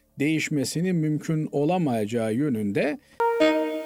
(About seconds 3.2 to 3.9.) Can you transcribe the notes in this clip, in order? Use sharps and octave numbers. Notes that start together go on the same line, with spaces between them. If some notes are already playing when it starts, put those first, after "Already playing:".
Already playing: A#4
D#4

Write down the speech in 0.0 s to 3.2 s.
değişmesinin mümkün olamayacağı yönünde